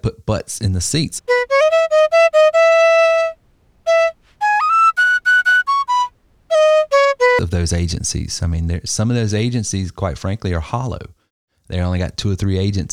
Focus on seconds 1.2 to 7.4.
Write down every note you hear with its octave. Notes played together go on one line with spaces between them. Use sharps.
B4
C#5
D#5
E5
D#5
E5
D#5
E5
E5
G#5
D#6
E6
F#6
F#6
F#6
C#6
B5
E5
D#5
C#5
B4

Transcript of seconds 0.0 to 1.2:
put butts in the seats